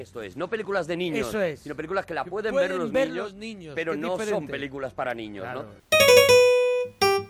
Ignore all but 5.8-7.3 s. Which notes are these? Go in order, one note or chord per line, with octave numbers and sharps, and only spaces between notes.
D#5
C#5
B4
C#5
B4
G4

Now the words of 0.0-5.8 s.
Esto es, no películas de niños, Eso es. sino películas que la pueden, pueden ver, los, ver niños, los niños, pero no son películas para niños, Claro, ¿no?